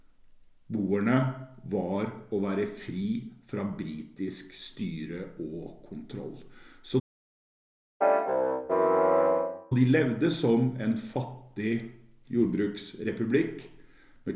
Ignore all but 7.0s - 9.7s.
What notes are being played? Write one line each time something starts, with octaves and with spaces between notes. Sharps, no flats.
G3 A3 C#4 D4 F4 D#5
C2
F#2 E3 C4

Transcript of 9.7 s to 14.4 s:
de levde som en fattig jordbruksrepublikk med